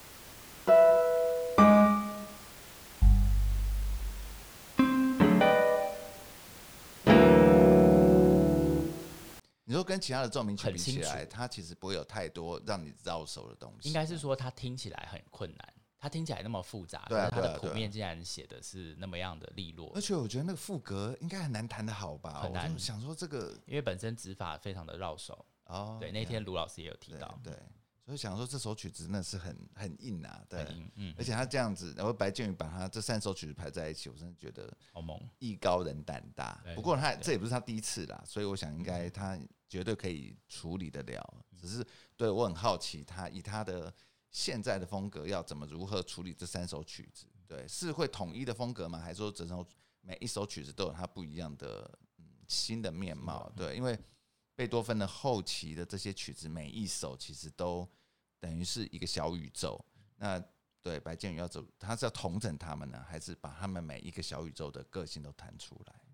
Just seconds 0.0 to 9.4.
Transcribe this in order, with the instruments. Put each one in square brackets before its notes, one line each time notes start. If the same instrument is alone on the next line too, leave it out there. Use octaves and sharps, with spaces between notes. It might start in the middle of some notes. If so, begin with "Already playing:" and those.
[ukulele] B4 E5
[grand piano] G#3 D6
[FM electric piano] G1
[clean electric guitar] C4
D3 F#3 A3 G#4
B4 D5 D#5 G5
[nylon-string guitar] D2 E3 A#3 [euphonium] F#3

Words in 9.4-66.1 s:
你说跟其他的奏鸣曲比起来，它其实不会有太多让你绕手的东西。应该是说它听起来很困难。它听起来那么复杂，对、啊，它的谱面竟然写的是那么样的利落，而且我觉得那个副歌应该很难弹得好吧？很难。想说这个，因为本身指法非常的绕手哦。对，那天卢老师也有提到，对，对，所以想说这首曲子真的是很很硬啊，对，嗯。而且他这样子，然后白建宇把他这三首曲子排在一起，我真的觉得好猛，艺高人胆大。不过他这也不是他第一次啦，所以我想应该他绝对可以处理得了。只是对我很好奇，他以他的。现在的风格要怎么如何处理这三首曲子？对，是会统一的风格吗？还是说整首每一首曲子都有它不一样的嗯新的面貌？对，因为贝多芬的后期的这些曲子，每一首其实都等于是一个小宇宙。那对白建宇要走，他是要统整他们呢，还是把他们每一个小宇宙的个性都弹出来？